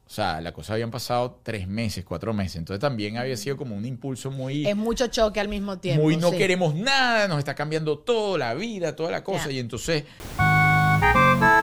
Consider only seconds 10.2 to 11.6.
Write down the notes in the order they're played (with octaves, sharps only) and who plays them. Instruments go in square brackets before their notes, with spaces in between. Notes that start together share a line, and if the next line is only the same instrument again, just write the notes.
[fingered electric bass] G#2 D#3 [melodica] F#5 C#6
[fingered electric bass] A#1 [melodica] G#4 G5 A#5
[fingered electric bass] C#3 F#3 A#3 [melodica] C5 D6
[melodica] E4 A4 E6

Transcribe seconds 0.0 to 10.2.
O sea, la cosa habían pasado tres meses, cuatro meses. Entonces también había sido como un impulso muy Es mucho choque al mismo tiempo. muy no sí. queremos nada, nos está cambiando todo, la vida, toda la cosa. Y entonces